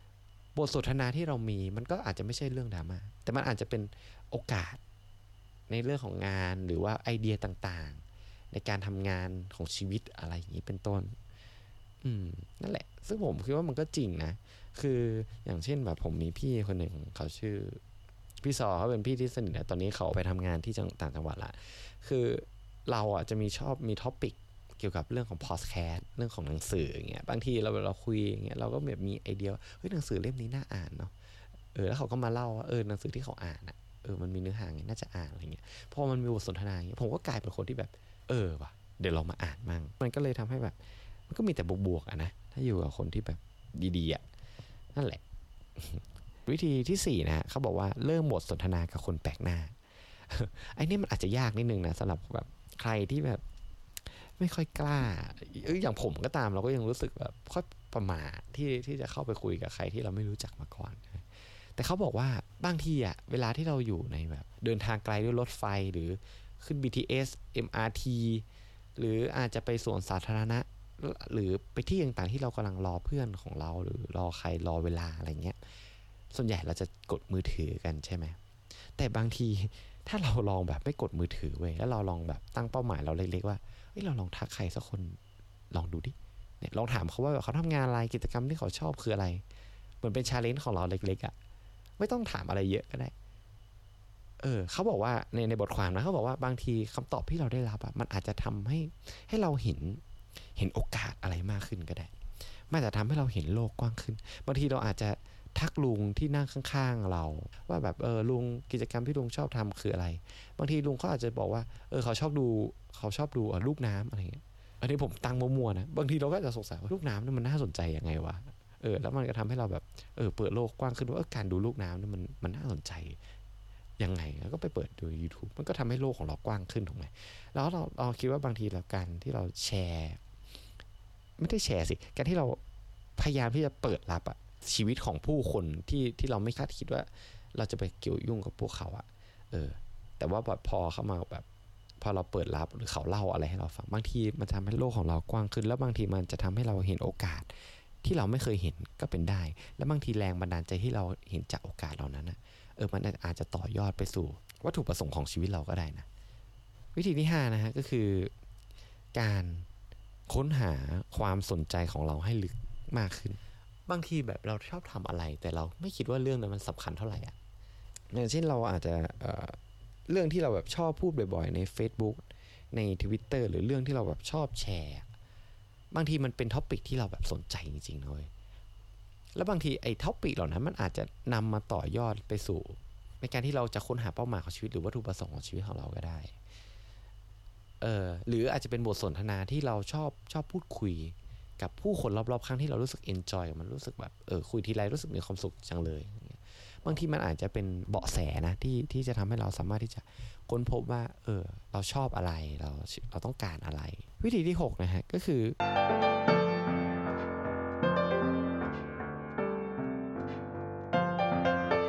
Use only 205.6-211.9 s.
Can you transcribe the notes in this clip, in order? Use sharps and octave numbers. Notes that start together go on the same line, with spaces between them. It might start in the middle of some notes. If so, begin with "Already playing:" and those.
Already playing: G1 F5 A5
D5 G5
A3
D5 G5
F3 A4 D5
F2
F1
F1
F3 C5
D5
G4 C5
F2
D2
D2
G3 A4 D5
C3
G1
G1
F3 C5 F5
D5 G5
F2
C5 F5
A4 D5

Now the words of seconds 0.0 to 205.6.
บทสนทนาที่เรามีมันก็อาจจะไม่ใช่เรื่องดราม่าแต่มันอาจจะเป็นโอกาสในเรื่องของงานหรือว่าไอเดียต่างๆ ในการทำงานของชีวิตอะไรอย่างนี้เป็นต้นอืมนั่นแหละ ซึ่งผมคิดว่ามันก็จริงนะคืออย่างเช่นแบบผมมีพี่คนหนึ่งเขาชื่อพี่ซอเขาเป็นพี่ที่สนิทนะตอนนี้เขาไปทำงานที่จังต่างจังหวัดละคือ เราอะจะมีชอบมี topic เกี่ยวกับเรื่องของพอดแคสต์เรื่องของหนังสืออย่างเงี้ยบางทีเราเราคุยอย่างเงี้ยเราก็แบบมีไอเดียเฮ้ยหนังสือเล่มนี้น่าอ่านเนาะเออแล้วเขาก็มาเล่าว่าเออหนังสือที่เขาอ่านอะ เออมันมีเนื้อหาไงน่าจะอ่านอะไรเงี้ยพอมันมีบทสนทนาอย่างเงี้ยผมก็กลายเป็นคนที่แบบเออว่ะเดี๋ยวเรามาอ่านมั่งมันก็เลยทำให้แบบมันก็มีแต่บวกๆอะนะถ้าอยู่กับคนที่แบบดีๆอะนั่นแหละวิธีที่สี่นะเขาบอกว่าเริ่มบทสนทนากับคนแปลกหน้าไอ้นี่มันอาจจะยากนิดนึงนะสำหรับแบบใครที่แบบไม่ค่อยกล้าเอออย่างผมก็ตามเราก็ยังรู้สึกแบบค่อยประมาทที่ที่จะเข้าไปคุยกับใครที่เราไม่รู้จักมาก่อนแต่เขาบอกว่าบางทีอะเวลาที่เราอยู่ในแบบ เดินทางไกลด้วยรถไฟหรือ ขึ้น BTS MRT หรืออาจจะไปสวนสาธารณะหรือไปที่ต่างๆที่เรากำลังรอเพื่อนของเรา หรือรอใครรอเวลาอะไรเงี้ยส่วนใหญ่เราจะกดมือถือกันใช่ไหมแต่บางทีถ้าเราลองแบบไม่กดมือถือเว้ยแล้วเราลองแบบตั้งเป้าหมายเราเล็กๆว่าเฮ้ยเราลองทักใครสักคนลองดูดิเนี่ยลองถามเขาว่าเขาทำงานอะไรกิจกรรมที่เขาชอบคืออะไรเหมือนเป็นชาเลนจ์ของเราเล็กๆอะ่ะไม่ต้องถามอะไรเยอะก็ได้เออเขาบอกว่าในในบทความนะเขาบอกว่าบางทีคำตอบที่เราได้รับอะมันอาจจะทำให้ให้เราเห็นเห็นโอกาสอะไรมากขึ้นก็ได้มันจะทำให้เราเห็นโลกกว้างขึ้น บางทีเราอาจจะทักลุงที่นั่งข้างๆเราว่าแบบเออลุงกิจกรรมที่ลุงชอบทำคืออะไรบางทีลุงเขาอาจจะบอกว่าเออเขาชอบดูเขาชอบดูลูกน้ำอะไรเงี้ยอันนี้ผมตั้งมัวๆนะบางทีเราก็จะสงสัยว่าลูกน้ำนี่มันน่าสนใจยังไงวะเออแล้วมันก็ทำให้เราแบบเออเปิดโลกกว้างขึ้นว่าการดูลูกน้ำนี่มันมันน่าสนใจ ยังไงแล้วก็ไปเปิดดู YouTube มันก็ทำให้โลกของเรากว้างขึ้นถูกไหม แล้วเราเราคิดว่าบางทีแล้วการที่เราแชร์ไม่ได้แชร์สิ การที่เราพยายามที่จะเปิดรับอะชีวิตของผู้คนที่ที่เราไม่คาดคิดว่าเราจะไปเกี่ยวยุ่งกับพวกเขาอะเออแต่ว่าพอเข้ามาแบบพอเราเปิดรับหรือเขาเล่าอะไรให้เราฟังบางทีมันทำให้โลกของเรากว้างขึ้น แล้วบางทีมันจะทำให้เราเห็นโอกาสที่เราไม่เคยเห็นก็เป็นได้แล้วบางทีแรงบันดาลใจที่เราเห็นจากโอกาสเหล่านั้นนะเออมันอาจจะต่อยอดไปสู่วัตถุประสงค์ของชีวิตเราก็ได้นะ วิธีที่5นะฮะก็คือ การค้นหาความสนใจของเราให้ลึกมากขึ้นบางทีแบบเราชอบทำอะไร แต่เราไม่คิดว่าเรื่องนั้นมันสำคัญเท่าไหร่อะ อย่างเช่นเราอาจจะเเรื่องที่เราแบบชอบพูดบ่อยๆ ใน Facebook ใน Twitter หรือเรื่องที่เราแบบชอบแชร์ บางทีมันเป็น topic ที่เราแบบสนใจจริงๆเลย แล้วบางทีไอ้ topic เหล่านั้นมันอาจจะนำมาต่อยอดไปสู่ ในการที่เราจะค้นหาเป้าหมายของชีวิตหรือวัตถุประสงค์ของชีวิตของเราก็ได้เออหรืออาจจะเป็นบทสนทนาที่เราชอบชอบพูดคุยกับผู้คนรอบๆข้างที่เรารู้สึกเอนจอยมันรู้สึกแบบเออคุยทีไรรู้สึกมีความสุขจังเลยบางทีมันอาจจะเป็นเบาะแสนะที่ที่จะทำให้เราสามารถที่จะค้นพบว่าเออเราชอบอะไรเราเราต้องการอะไร วิธีที่6นะฮะก็คือ